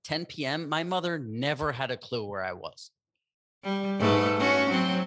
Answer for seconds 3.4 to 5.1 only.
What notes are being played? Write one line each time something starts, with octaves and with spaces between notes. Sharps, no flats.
G3
G#2 A3 B4
C#4 F#4
F#3 C4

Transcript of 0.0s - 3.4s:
10 p.m., my mother never had a clue where I was.